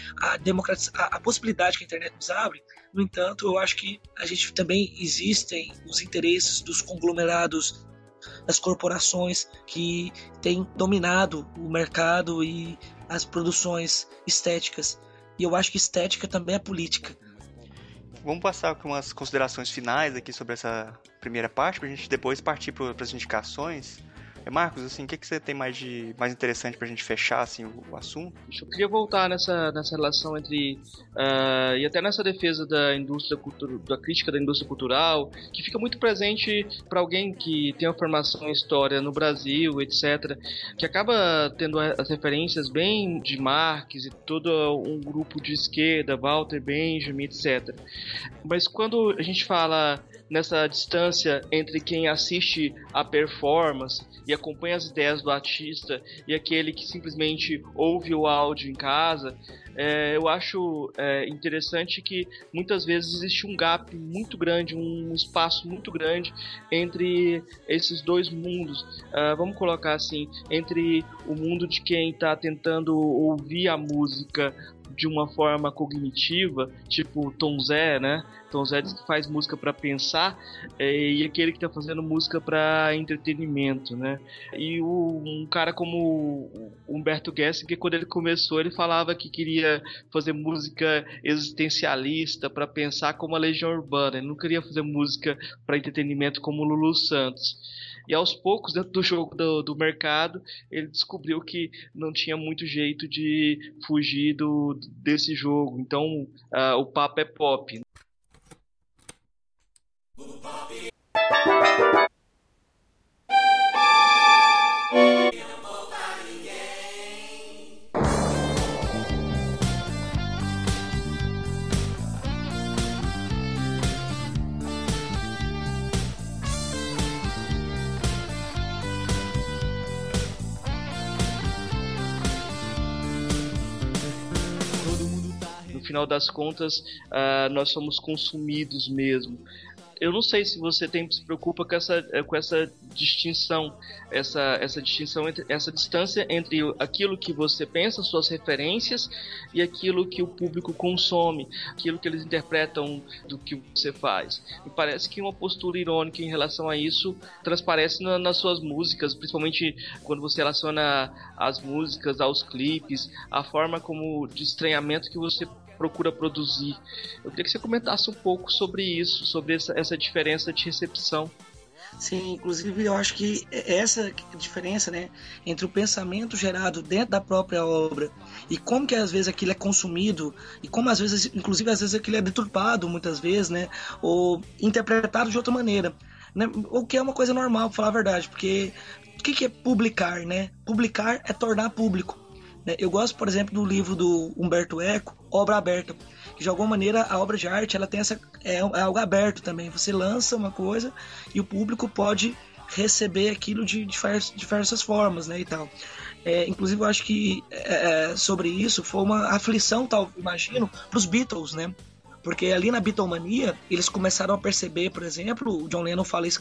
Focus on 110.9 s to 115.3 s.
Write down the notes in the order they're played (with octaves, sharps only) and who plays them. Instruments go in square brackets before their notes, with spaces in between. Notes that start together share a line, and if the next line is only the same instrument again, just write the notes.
[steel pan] E5 A5
C#5 D5 A5 A#5
E4 G4 E5 F#5
D5 D#5 F5 G5 D#6 E6
G4 A#4 B4 D5
E4 G#4 D5 F#5
[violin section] G5
G#5 A5 D6
B3 F4 F#4 D5 C#6